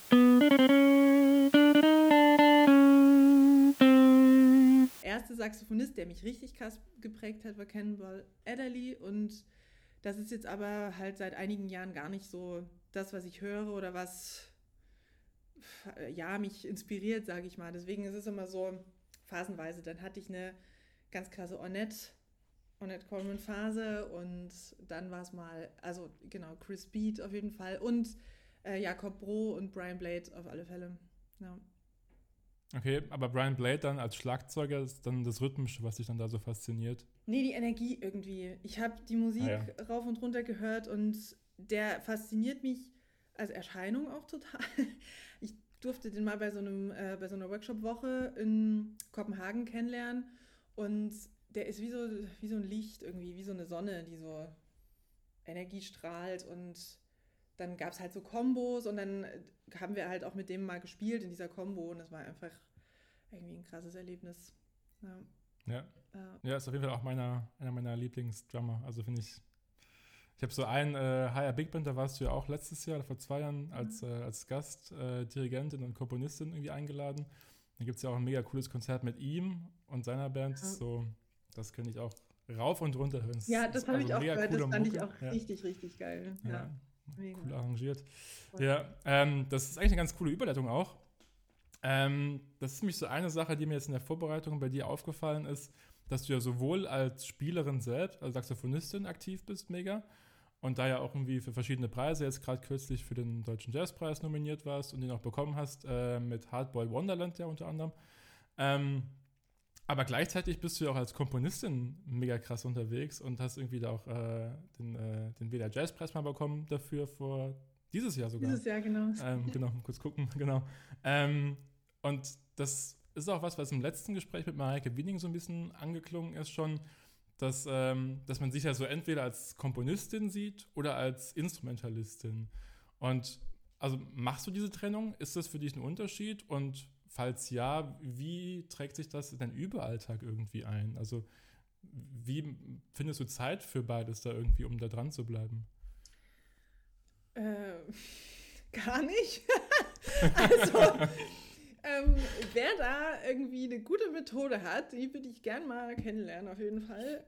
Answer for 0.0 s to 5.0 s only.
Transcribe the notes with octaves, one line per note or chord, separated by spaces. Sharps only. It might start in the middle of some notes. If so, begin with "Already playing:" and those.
B3
D4
C#4
C4
C#4
D4
D4
D#4
D4
D4
C#4
C4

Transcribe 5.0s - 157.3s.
erste Saxophonist, der mich richtig krass geprägt hat, war Cannonball Adderley und das ist jetzt aber halt seit einigen Jahren gar nicht so das, was ich höre oder was ja, mich inspiriert, sage ich mal. Deswegen ist es immer so phasenweise. Dann hatte ich eine ganz krasse Ornette, Ornette Coleman Phase und dann war es mal, also genau, Chris Beat auf jeden Fall und äh, Jakob Bro und Brian Blade auf alle Fälle. Ja. Okay, aber Brian Blade dann als Schlagzeuger ist dann das Rhythmische, was dich dann da so fasziniert? Nee, die Energie irgendwie. Ich habe die Musik ah, ja. rauf und runter gehört und der fasziniert mich als Erscheinung auch total. Ich durfte den mal bei so, einem, äh, bei so einer Workshop-Woche in Kopenhagen kennenlernen und der ist wie so, wie so ein Licht irgendwie, wie so eine Sonne, die so Energie strahlt und dann gab es halt so Kombos und dann haben wir halt auch mit dem mal gespielt in dieser Kombo und das war einfach irgendwie ein krasses Erlebnis. Ja. Ja, ja. ja ist auf jeden Fall auch meiner, einer meiner Lieblingsdrummer. Also finde ich ich habe so einen äh, HR Big Band, da warst du ja auch letztes Jahr, vor zwei Jahren, als, mhm. äh, als Gastdirigentin äh, und Komponistin irgendwie eingeladen. Da gibt es ja auch ein mega cooles Konzert mit ihm und seiner Band. Ja. So, das könnte ich auch rauf und runter hören. Das ja, das habe also ich auch gehört. Das fand Mucke. ich auch ja. richtig, richtig geil. Ja, ja. cool arrangiert. Voll. Ja, ähm, das ist eigentlich eine ganz coole Überleitung auch. Ähm, das ist nämlich so eine Sache, die mir jetzt in der Vorbereitung bei dir aufgefallen ist, dass du ja sowohl als Spielerin selbst, als Saxophonistin aktiv bist, mega, und da ja auch irgendwie für verschiedene Preise jetzt gerade kürzlich für den Deutschen Jazzpreis nominiert warst und den auch bekommen hast, äh, mit Hardboy Wonderland ja unter anderem. Ähm, aber gleichzeitig bist du ja auch als Komponistin mega krass unterwegs und hast irgendwie da auch äh, den, äh, den WDR Jazzpreis mal bekommen dafür vor dieses Jahr sogar. Dieses Jahr, genau. Ähm, genau, kurz gucken, genau. Ähm, und das ist auch was, was im letzten Gespräch mit Mareike Winning so ein bisschen angeklungen ist schon, dass, ähm, dass man sich ja so entweder als Komponistin sieht oder als Instrumentalistin. Und also machst du diese Trennung? Ist das für dich ein Unterschied? Und falls ja, wie trägt sich das in deinen Überalltag irgendwie ein? Also wie findest du Zeit für beides da irgendwie, um da dran zu bleiben? Äh, gar nicht. also ähm, wer da irgendwie eine gute Methode hat, die würde ich gern mal kennenlernen, auf jeden Fall.